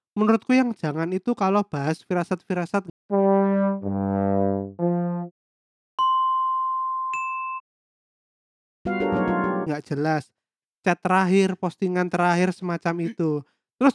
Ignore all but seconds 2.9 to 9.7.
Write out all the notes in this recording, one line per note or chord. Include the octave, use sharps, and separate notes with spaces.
G3
G2
F3
C6
E7
G3 B3 F4 F#4 B4 F5
D4 F4 G4 A4 A#4 C#5
F#3 A3 B3 D#4 C#5
F#3 F4
G4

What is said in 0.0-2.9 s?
Menurutku yang jangan itu kalau bahas firasat-firasat